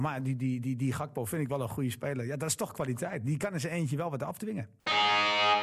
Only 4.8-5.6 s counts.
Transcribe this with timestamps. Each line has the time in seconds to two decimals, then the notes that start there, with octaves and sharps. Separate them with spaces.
4.87 D#4 G#4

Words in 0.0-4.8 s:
Maar die, die, die, die Gakpo vind ik wel een goede speler. Ja, dat is toch kwaliteit. Die kan in zijn eentje wel wat afdwingen.